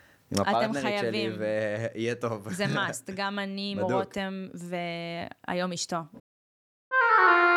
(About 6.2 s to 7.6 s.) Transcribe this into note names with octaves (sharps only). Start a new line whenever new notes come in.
C5
A#4
A4
F#4
F4